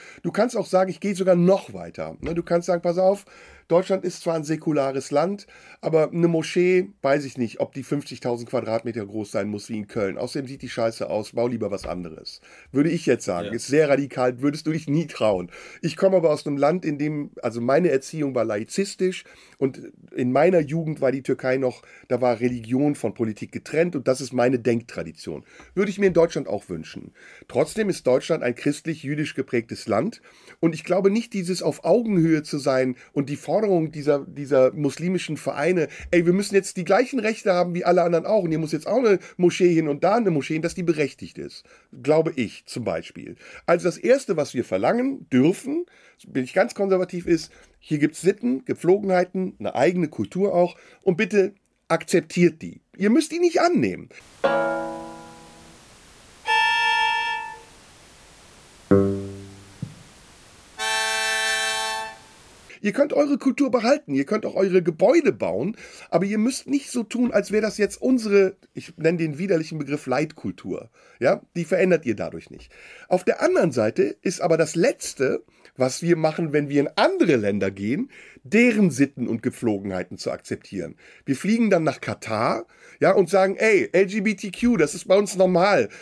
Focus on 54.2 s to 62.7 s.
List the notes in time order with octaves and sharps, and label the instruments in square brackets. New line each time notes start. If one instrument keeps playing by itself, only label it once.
[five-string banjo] E3 A#3 E4 C#5
[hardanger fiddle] A#4 A5
[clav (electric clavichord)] G2
[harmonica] A3 G5 A5